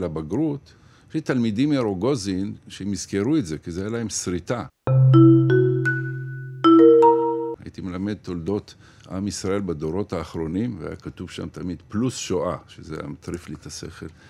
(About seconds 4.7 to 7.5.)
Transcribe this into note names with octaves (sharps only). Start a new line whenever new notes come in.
C3
E4
F#4
F#6
E4
A#4
A#5